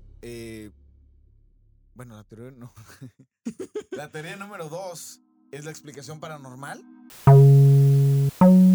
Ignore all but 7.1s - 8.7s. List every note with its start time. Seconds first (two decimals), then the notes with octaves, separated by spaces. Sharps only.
7.27 C#3
8.41 F#3